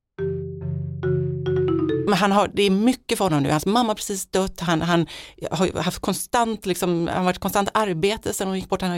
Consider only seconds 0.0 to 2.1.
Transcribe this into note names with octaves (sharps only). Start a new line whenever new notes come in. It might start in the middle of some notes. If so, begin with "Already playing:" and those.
F#2 C#3 E3 G4
F#2 C#3 E3
F#2 C#3 E3 F#4
F#2 C#3 E3 F#4
F#4
E4
D#4
C3 A4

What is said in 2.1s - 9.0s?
men han har, det är mycket för honom nu, hans mamma har precis dött, han, han har haft konstant, liksom, han har varit konstant arbete sen hon gick bort, han har